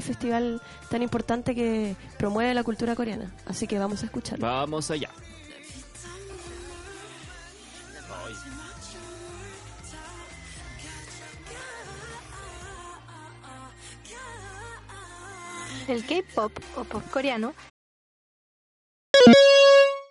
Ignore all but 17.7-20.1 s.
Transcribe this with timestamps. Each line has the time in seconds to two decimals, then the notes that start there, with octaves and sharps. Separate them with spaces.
19.14 C#5
19.20 B4
19.27 A#3
19.33 C#5